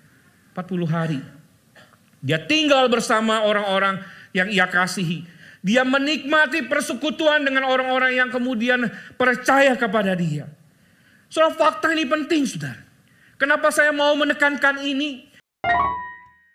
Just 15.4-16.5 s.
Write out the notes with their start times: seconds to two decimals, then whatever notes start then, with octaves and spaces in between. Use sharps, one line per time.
15.64 F5
15.69 A#6
15.74 B5
15.79 C#6
15.85 B5